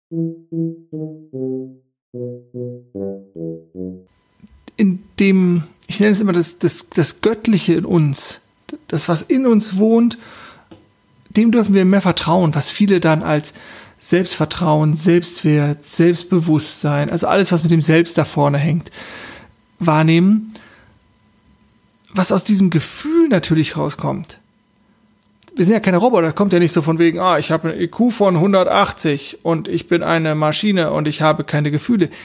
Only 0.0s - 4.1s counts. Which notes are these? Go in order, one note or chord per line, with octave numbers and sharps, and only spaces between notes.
E3
E3
D#3
C3
B2
B2
G2
E2
F#2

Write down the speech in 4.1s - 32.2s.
in dem, ich nenne es immer das, das, das Göttliche in uns, das, was in uns wohnt, dem dürfen wir mehr vertrauen, was viele dann als Selbstvertrauen, Selbstwert, Selbstbewusstsein, also alles, was mit dem Selbst da vorne hängt, wahrnehmen, was aus diesem Gefühl natürlich rauskommt. Wir sind ja keine Roboter, kommt ja nicht so von wegen, ah, ich habe ein IQ von 180 und ich bin eine Maschine und ich habe keine Gefühle.